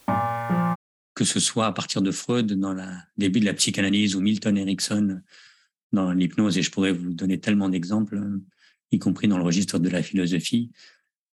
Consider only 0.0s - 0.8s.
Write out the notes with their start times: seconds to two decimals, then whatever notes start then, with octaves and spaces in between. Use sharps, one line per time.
0.08 A#2
0.50 F3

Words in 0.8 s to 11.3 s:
que ce soit à partir de Freud dans le début de la psychanalyse ou Milton Erickson dans l'hypnose, et je pourrais vous donner tellement d'exemples, y compris dans le registre de la philosophie.